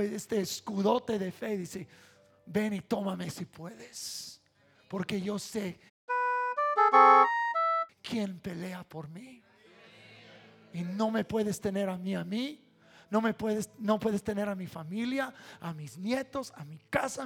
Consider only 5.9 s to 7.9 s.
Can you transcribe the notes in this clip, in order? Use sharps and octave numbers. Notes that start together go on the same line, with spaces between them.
B4
D5
G#4 A4
C4 G#4 A4 C#6
A#5
E5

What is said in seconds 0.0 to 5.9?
este escudote de fe y dice, ven y tómame si puedes. Porque yo sé